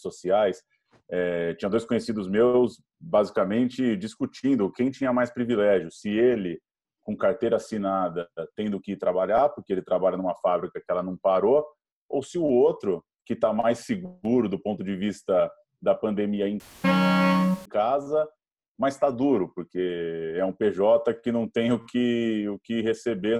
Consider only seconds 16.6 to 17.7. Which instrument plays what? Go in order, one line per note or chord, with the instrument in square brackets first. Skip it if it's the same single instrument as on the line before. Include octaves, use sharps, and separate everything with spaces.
[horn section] D#3 C#4 [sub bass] F#3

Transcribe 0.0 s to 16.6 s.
sociais. É, tinha dois conhecidos meus basicamente discutindo quem tinha mais privilégio, se ele com carteira assinada tendo que ir trabalhar porque ele trabalha numa fábrica que ela não parou, ou se o outro que está mais seguro do ponto de vista da pandemia em